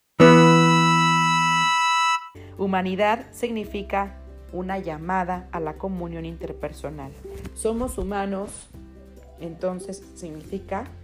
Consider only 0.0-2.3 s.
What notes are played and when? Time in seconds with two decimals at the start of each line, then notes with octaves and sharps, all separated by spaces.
0.20 E3 B3 B5 E6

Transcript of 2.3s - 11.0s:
Humanidad significa una llamada a la comunión interpersonal. Somos humanos entonces significa